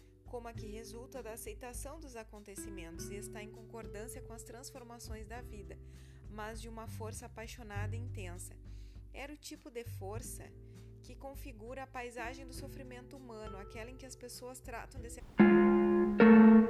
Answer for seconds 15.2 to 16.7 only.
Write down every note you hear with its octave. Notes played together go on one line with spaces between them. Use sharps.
G#3 F4
A3 A4 A#4